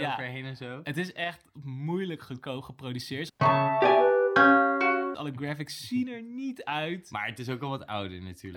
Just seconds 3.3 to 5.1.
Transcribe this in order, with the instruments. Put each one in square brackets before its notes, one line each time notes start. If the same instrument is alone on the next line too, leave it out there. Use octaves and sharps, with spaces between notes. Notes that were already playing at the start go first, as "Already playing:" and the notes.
[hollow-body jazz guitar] C#3 [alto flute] E5 [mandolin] A5 A#5 C#6
[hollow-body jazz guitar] G4 D5 G#5
[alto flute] B4
[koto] C#4 [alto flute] F5 [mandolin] G6
[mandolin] F#4